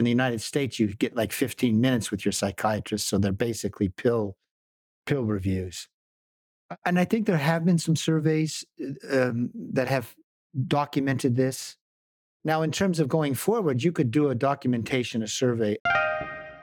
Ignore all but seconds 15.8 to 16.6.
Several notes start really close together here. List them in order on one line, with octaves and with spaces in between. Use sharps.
F5 G5 D#5